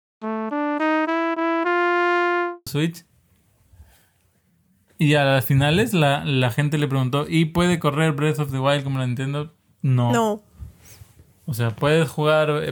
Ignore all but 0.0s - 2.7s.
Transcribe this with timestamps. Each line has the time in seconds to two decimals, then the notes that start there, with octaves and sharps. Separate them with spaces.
0.22 A3
0.51 D4
0.80 D#4
1.07 E4
1.36 E4
1.65 F4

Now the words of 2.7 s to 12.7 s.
Switch. Y a las finales la, la gente le preguntó, ¿y puede correr Breath of the Wild como la Nintendo? No. No. O sea, ¿puedes jugar eh,